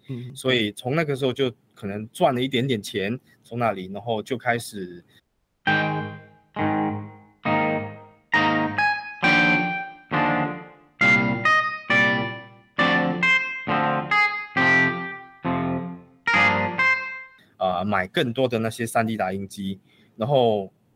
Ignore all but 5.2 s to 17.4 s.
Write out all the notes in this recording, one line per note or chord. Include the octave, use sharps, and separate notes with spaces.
G#2 D#3 G#3 G5
G#2 D#3 G#3
G#2 D#3 A#3 D#4
G#2 D#3 A#3 D#4 A#5
G#5
D#2 D3 F3 D4 G5
D#2 D3 F3 G#3 D4
C2 A#2 G3 F5
D#5
C2 A#2 G3 D5
D2 D3 F3 C4 D5
C5
D2 D3 F3 C4
G#4
F2 C3 F3 G4
F2 C3 F3
A#4
G2 F3 A#3 D4 G#4
C5